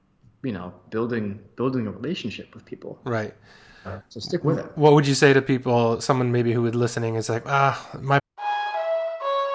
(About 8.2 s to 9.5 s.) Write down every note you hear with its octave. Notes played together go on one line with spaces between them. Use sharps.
G#5
E5
C#5